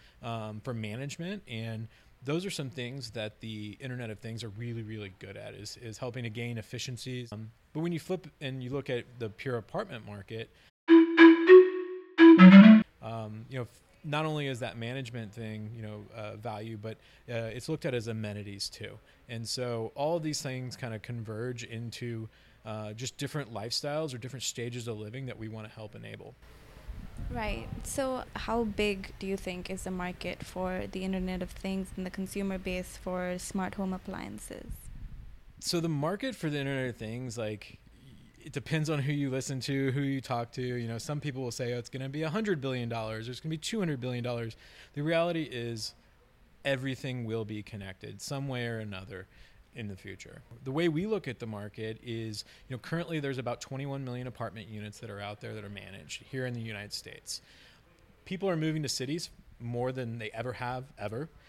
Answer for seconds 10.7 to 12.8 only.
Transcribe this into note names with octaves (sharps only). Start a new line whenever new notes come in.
E4
E4
F#4
E4
F#3
G3
A3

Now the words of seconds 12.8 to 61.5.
um, you know, not only is that management thing, you know, uh, value, but uh, it's looked at as amenities too. And so all these things kind of converge into uh, just different lifestyles or different stages of living that we want to help enable. Right. So, how big do you think is the market for the Internet of Things and the consumer base for smart home appliances? So, the market for the Internet of Things, like, it depends on who you listen to, who you talk to. You know, some people will say, "Oh, it's going to be a hundred billion dollars. or It's going to be two hundred billion dollars." The reality is, everything will be connected some way or another in the future. The way we look at the market is, you know, currently there's about 21 million apartment units that are out there that are managed here in the United States. People are moving to cities more than they ever have ever.